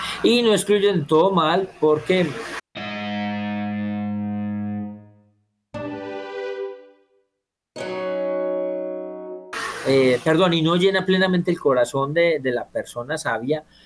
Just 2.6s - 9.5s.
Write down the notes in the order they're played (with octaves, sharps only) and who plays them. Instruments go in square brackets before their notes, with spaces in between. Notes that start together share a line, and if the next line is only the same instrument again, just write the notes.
[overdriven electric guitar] G#2 D#5
[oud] D4 [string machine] G4 B4
[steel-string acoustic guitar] F#3 C#4 D#4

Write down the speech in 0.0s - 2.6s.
Y no excluyen todo mal porque,